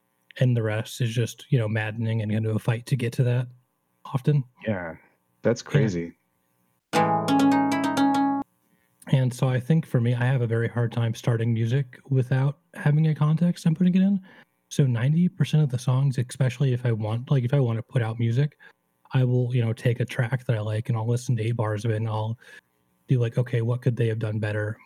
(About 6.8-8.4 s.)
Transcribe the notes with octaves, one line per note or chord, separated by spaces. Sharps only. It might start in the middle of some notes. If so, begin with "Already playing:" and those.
A2 E3 G#3
C#4
C#4
D#4
E4
D#4
C#4
C#4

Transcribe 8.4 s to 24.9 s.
And so I think for me, I have a very hard time starting music without having a context I'm putting it in. So 90% of the songs, especially if I want, like if I want to put out music, I will, you know, take a track that I like and I'll listen to eight bars of it and I'll do like, okay, what could they have done better?